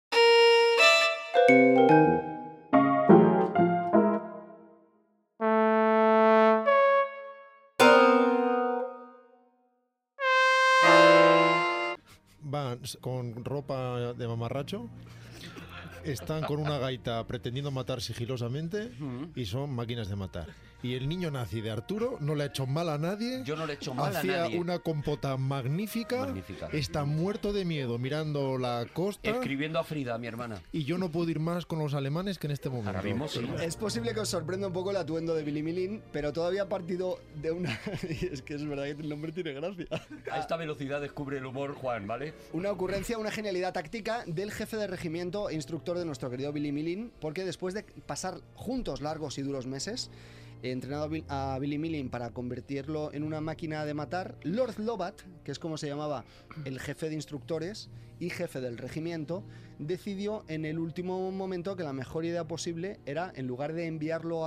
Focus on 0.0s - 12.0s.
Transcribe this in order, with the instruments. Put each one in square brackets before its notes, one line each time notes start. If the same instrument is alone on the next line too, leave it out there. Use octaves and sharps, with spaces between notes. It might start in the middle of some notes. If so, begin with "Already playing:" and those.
[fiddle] A#4
D5 E5
[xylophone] B4 C5 F5
[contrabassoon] C3 [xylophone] C#7
[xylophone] A#4 G5
[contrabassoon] D#3 [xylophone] G#5 G6
[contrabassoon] E2
[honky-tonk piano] C#3 D#5 F5 C#6
E3 F#3 A3 F4 G4 G#4
F3 F5
G#3 E4 A#4
[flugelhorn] A3
C#5
[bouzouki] B3 C4 A#4 C5
[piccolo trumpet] C5
[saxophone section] E3 [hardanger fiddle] F4 [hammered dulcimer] A4 D5 D#5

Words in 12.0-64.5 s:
van con ropa de mamarracho, están con una gaita pretendiendo matar sigilosamente y son máquinas de matar. Y el niño nazi de Arturo no le ha hecho mal a nadie. Yo no le he hecho mal a Hacía nadie. una compota magnífica, Magnífica. Está muerto de miedo mirando la costa. Escribiendo a Frida, mi hermana. Y yo no puedo ir más con los alemanes que en este momento. Ahora mismo sí. Es posible que os sorprenda un poco el atuendo de Billy Milling, pero todavía ha partido de una... y es que es verdad que el nombre tiene gracia. A esta velocidad descubre el humor Juan, ¿vale? Una ocurrencia, una genialidad táctica del jefe de regimiento e instructor de nuestro querido Billy Milling, porque después de pasar juntos largos y duros meses, he entrenado a Bill- a Billy Milling para convertirlo en una máquina de matar, Lord Lovat, que es como se llamaba el jefe de instructores y jefe del regimiento, decidió en el último momento que la mejor idea posible era, en lugar de enviarlo